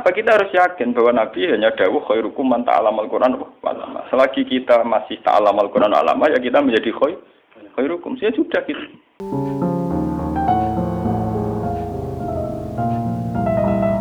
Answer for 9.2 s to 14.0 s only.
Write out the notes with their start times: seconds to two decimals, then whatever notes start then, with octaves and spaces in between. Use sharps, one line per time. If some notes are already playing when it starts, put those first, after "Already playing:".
Already playing: G3 A5
9.32 C#3
9.62 F3
9.90 D#2
10.19 D#2
10.36 G5
10.48 A2 F#5
10.77 F3
11.05 A1
11.34 G#3
11.63 E2 F5
11.92 C3
12.20 F1 F5
12.28 E5
12.36 D#5
12.44 F1 E5
12.78 A#2 F5
13.06 F3
13.35 C2 F5
13.46 E5
13.57 D#5
13.64 C2 E5
13.82 E5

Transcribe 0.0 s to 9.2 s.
apa? Kita harus yakin bahwa Nabi hanya dawuh khairukum man ta'allama al-Qur'an Selagi kita masih ta'allama al-Qur'an alama ya kita menjadi khair khairukum. Saya sudah gitu.